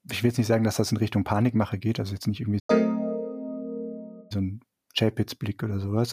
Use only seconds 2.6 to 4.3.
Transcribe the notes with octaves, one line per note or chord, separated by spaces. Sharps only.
F#3 A3 C4 A#4 D#5